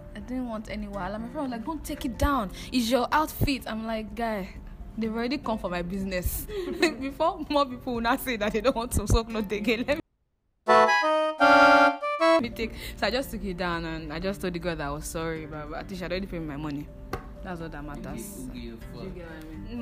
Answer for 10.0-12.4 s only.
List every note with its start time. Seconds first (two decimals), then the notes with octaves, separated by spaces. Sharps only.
10.68 A3 F#4 B4 E5 A5
10.87 G#5 B5
11.03 D#4 D#5
11.40 C#4 D4 F5 G5
12.02 D5
12.21 E4 E5 C#6 E6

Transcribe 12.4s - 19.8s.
me take. So I just took it down and I just told the girl that I was sorry, but, but at least she had already paid me my money. That's all that matters. You I mean?